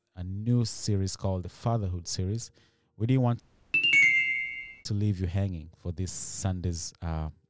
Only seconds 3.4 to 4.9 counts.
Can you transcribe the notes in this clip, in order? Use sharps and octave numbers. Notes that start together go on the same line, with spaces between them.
E7
F7
C#7
C7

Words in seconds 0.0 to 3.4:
a new series called the Fatherhood series, we didn't want